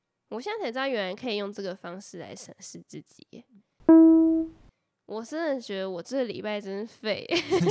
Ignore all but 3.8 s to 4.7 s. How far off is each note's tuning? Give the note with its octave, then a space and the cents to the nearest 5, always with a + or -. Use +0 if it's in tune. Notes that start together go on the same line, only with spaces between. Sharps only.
E4 -30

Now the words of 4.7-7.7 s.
我真的觉得我这个礼拜真是废，